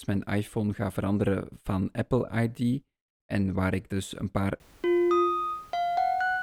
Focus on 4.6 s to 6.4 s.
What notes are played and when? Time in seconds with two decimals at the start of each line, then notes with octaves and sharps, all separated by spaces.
4.84 F4
5.11 D#6
5.73 F5
5.97 F#5
6.21 F#6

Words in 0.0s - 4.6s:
mijn iPhone ga veranderen van Apple ID en waar ik dus een paar